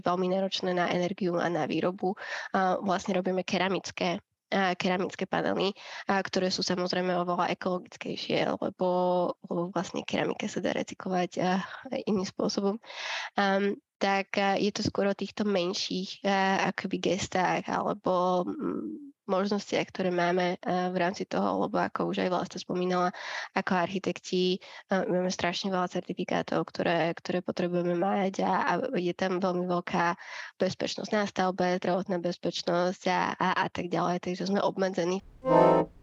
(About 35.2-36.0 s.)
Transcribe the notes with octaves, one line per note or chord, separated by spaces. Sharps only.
E3 F#3 C4 D#4 A4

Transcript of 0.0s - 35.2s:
je veľmi náročné na energiu a na výrobu. Uh, vlastne robíme keramické keramické panely, ktoré sú samozrejme oveľa ekologickejšie, lebo, lebo vlastne keramika sa dá recyklovať iným spôsobom. Um, tak je to skôr o týchto menších akoby gestách alebo možnostiach, ktoré máme eh, v rámci toho, lebo ako už aj vlastne spomínala, ako architekti eh, máme strašne veľa certifikátov, ktoré, ktoré potrebujeme mať a, a je tam veľmi veľká bezpečnosť na stavbe, zdravotná bezpečnosť a, a, a tak ďalej. Takže sme obmedzení